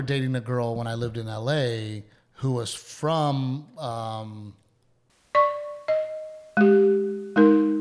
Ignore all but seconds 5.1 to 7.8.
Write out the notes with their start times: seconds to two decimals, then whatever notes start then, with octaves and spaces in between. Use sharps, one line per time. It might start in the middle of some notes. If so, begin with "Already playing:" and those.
5.35 D5 C#6
5.88 D#5
6.57 G#3 G4
7.36 G#3 D#4 A#4